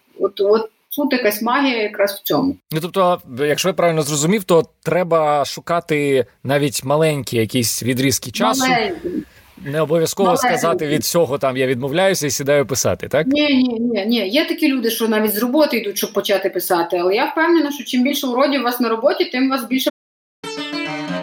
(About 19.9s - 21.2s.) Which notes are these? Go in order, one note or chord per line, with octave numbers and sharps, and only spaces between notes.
A4
D4
E4
D3
F2